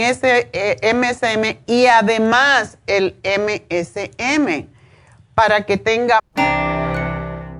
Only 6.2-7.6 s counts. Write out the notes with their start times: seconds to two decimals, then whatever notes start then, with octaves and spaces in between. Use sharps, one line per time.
6.37 C2 C3 E3 D4 G5 A#5
6.95 F#6 C#7